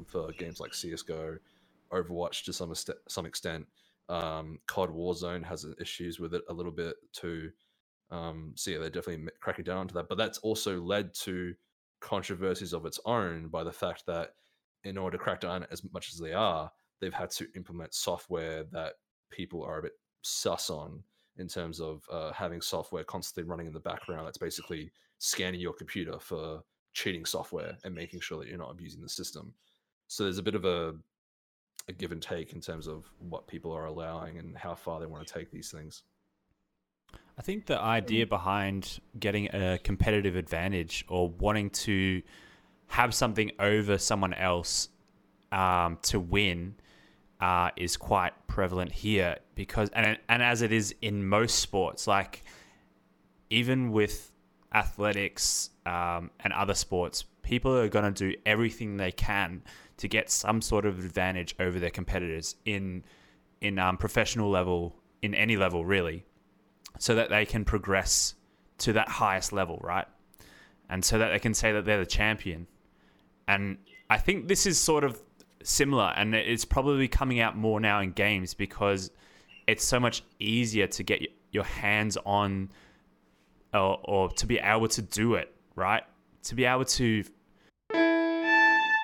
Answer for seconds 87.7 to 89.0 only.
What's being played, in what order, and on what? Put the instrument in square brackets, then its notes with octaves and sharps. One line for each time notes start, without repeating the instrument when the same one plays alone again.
[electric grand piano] E4 A4
[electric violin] A5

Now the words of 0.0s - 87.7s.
for games like CS:GO, Overwatch to some extent. Some extent. Um, COD Warzone has issues with it a little bit too. Um, so yeah, they're definitely cracking down onto that. But that's also led to controversies of its own by the fact that in order to crack down as much as they are, they've had to implement software that people are a bit sus on in terms of uh, having software constantly running in the background that's basically scanning your computer for cheating software and making sure that you're not abusing the system. So there's a bit of a a give and take in terms of what people are allowing and how far they want to take these things. I think the idea behind getting a competitive advantage or wanting to have something over someone else um, to win uh, is quite prevalent here because and and as it is in most sports, like even with athletics um, and other sports, people are going to do everything they can to get some sort of advantage over their competitors in in um, professional level, in any level really so that they can progress to that highest level, right? And so that they can say that they're the champion. And I think this is sort of similar, and it's probably coming out more now in games because it's so much easier to get your hands on or, or to be able to do it, right? To be able to